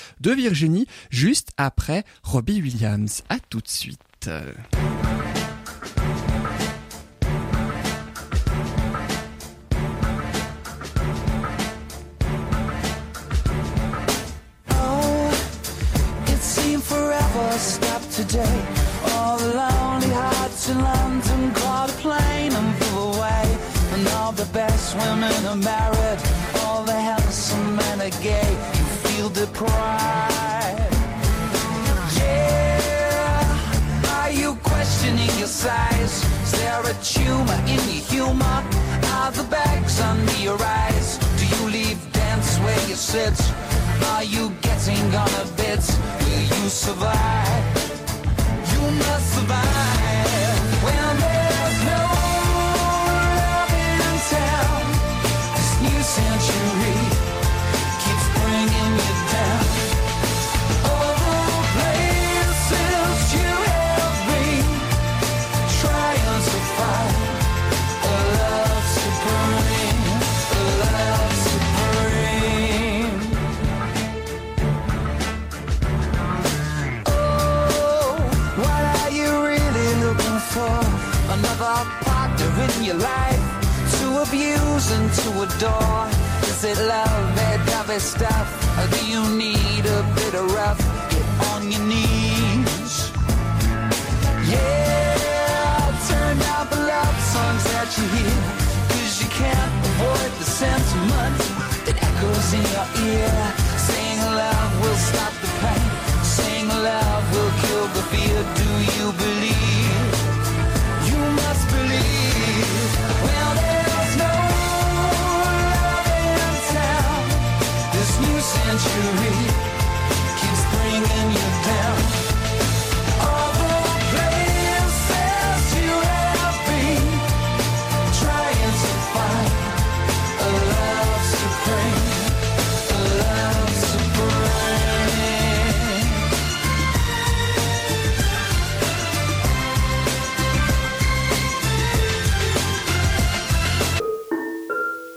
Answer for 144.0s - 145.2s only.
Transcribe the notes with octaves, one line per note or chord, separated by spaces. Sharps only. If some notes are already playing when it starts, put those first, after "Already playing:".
Already playing: A4
E4
B4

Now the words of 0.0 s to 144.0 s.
de Virginie juste après Robbie Williams. À tout de suite. Forever stopped today. All the lonely hearts in London caught a plane and flew away. And all the best women are married. All the handsome men are gay. You feel deprived. Yeah. Are you questioning your size? Is there a tumor in your humor? Are the bags under your eyes? You sit? Are you getting on a bit? Will you survive? You must survive your life to abuse and to adore. Is it love, that dovey stuff? Or do you need a bit of rough? Get on your knees. Yeah, turn out the love songs that you hear. Cause you can't avoid the sentiment that echoes in your ear. Saying love will stop the pain. Saying love will kill the fear. Do you believe? Century keeps bringing you down.